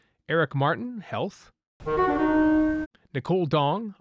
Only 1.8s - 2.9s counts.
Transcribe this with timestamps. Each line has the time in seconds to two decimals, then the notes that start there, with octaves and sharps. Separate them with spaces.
1.87 D#3
1.97 F#4
2.08 D4
2.18 D#4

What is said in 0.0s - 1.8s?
Eric Martin, Health,